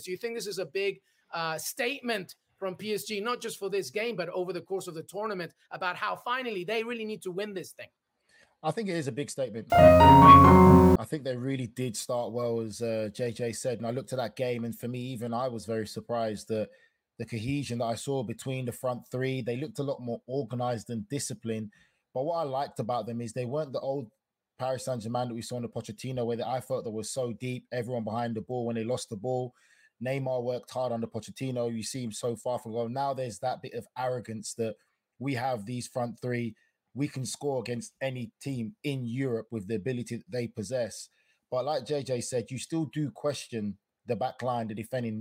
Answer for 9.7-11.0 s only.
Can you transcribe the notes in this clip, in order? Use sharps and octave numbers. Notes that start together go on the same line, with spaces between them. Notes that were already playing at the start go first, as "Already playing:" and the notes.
F5
F2 D#5
C#3 A#5
F2 C#6
F#3 C6
F2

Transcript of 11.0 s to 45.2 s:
I think they really did start well, as uh, JJ said. And I looked at that game, and for me, even I was very surprised that the cohesion that I saw between the front three, they looked a lot more organized and disciplined. But what I liked about them is they weren't the old Paris Saint Germain that we saw in the Pochettino, where I felt that was so deep, everyone behind the ball when they lost the ball. Neymar worked hard under Pochettino. You see him so far from goal. Now there's that bit of arrogance that we have these front three. We can score against any team in Europe with the ability that they possess. But like JJ said, you still do question the back line, the defending.